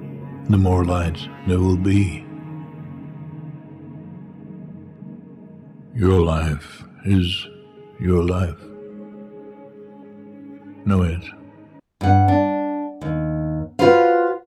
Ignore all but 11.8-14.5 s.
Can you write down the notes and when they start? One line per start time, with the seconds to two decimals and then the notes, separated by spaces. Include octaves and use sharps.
12.01 G2 F#5
12.28 D4
13.01 D#2
13.79 F4 F#4 B4 C5 F5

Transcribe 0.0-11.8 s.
the more light there will be. Your life is your life. Know it